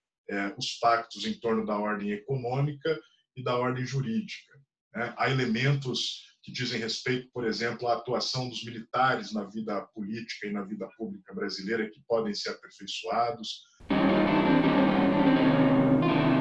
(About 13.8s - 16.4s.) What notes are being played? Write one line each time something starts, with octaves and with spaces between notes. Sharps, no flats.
G#2 E3 G3 C#4 D#4
D#4 F4
D4 E4
C4 D4
G#2 E3 G3 C#4 D#4
C4
B3 C#4
D4
C#4
C4 D4
E2 C3 D#3 C#4 D#4
F4
E2 C3 D#3 D4 E4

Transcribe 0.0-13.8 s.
é, os pactos em torno da ordem econômica e da ordem jurídica. Né? Há elementos que dizem respeito, por exemplo, à atuação dos militares na vida política e na vida pública brasileira que podem ser aperfeiçoados.